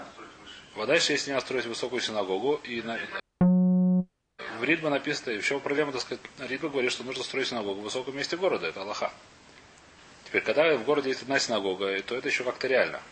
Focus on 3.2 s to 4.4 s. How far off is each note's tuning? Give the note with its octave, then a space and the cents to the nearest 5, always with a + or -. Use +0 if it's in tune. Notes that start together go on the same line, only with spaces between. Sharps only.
F#3 -25